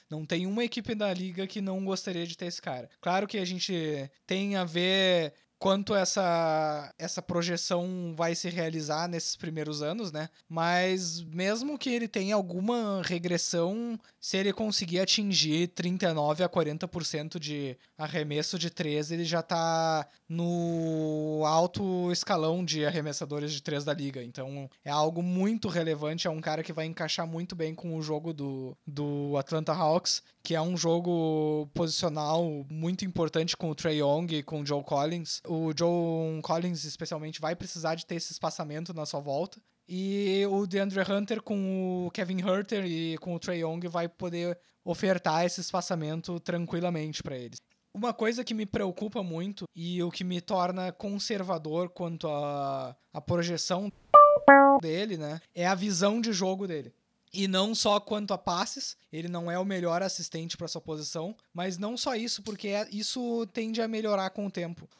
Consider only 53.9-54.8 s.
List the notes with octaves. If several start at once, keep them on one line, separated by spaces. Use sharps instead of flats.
D5
C#4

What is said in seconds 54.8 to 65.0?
dele, né, é a visão de jogo dele. E não só quanto a passes, ele não é o melhor assistente para sua posição, mas não só isso, porque é, isso tende a melhorar com o tempo.